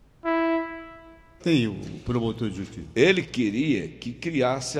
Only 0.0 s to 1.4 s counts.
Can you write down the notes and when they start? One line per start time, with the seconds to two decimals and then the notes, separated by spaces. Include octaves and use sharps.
0.25 E4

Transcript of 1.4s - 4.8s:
tem o promotor de justiça? Ele queria que criasse